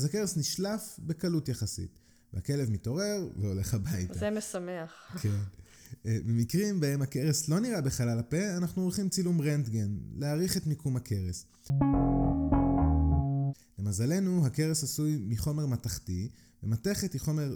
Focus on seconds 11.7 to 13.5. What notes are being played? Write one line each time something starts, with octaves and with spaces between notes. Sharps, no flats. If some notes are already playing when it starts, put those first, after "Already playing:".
Already playing: C#3
C#4
F1
D#2
F1 C#4
D#2
C#3